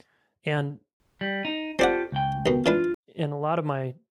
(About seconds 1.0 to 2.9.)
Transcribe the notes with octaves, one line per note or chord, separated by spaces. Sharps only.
G3
D#4
C4 F4 G4 A4 D5 F#5
C#2 G5
D#2 B2
E3 D4 F4 B4